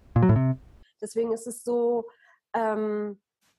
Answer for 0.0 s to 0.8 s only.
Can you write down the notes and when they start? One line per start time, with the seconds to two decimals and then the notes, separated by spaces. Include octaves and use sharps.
0.16 A#2
0.23 F#3
0.29 A2
0.36 C3